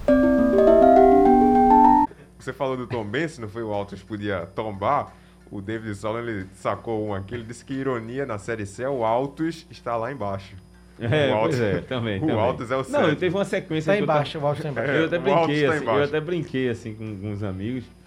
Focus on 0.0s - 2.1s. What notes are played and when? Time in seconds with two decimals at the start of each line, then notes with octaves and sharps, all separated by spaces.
0.08 C4 D5
0.23 E4
0.38 A#3
0.53 G4
0.58 D#5
0.67 E4 E5
0.81 C4 F5
0.96 G4 F#5
1.12 D4
1.25 B3 G5
1.41 G#4
1.55 B3 G5
1.70 D4 A5
1.84 D4 A#5